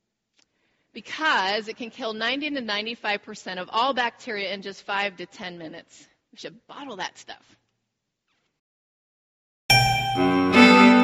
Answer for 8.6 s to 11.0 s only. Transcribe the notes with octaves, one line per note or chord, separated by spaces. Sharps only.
G5
F#2
G3 B3 A4